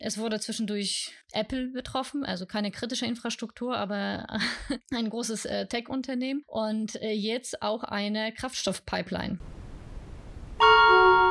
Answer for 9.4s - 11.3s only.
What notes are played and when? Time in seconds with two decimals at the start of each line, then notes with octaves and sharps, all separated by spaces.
10.60 A4 A#5 C#6 F6
10.88 F#4